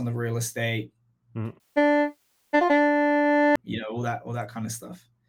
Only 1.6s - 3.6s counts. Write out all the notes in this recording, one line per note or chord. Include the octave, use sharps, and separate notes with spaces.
D4
D4
F4
D4